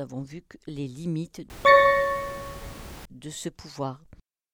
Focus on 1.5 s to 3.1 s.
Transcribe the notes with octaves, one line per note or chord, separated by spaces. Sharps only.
C#5 C#6 A6 A#6 C#7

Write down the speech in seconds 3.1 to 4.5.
de ce pouvoir.